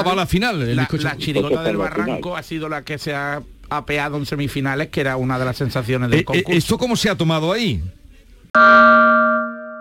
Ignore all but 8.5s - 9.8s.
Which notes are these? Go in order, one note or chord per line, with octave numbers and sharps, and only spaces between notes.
A#3 D#5 D6 F6 G6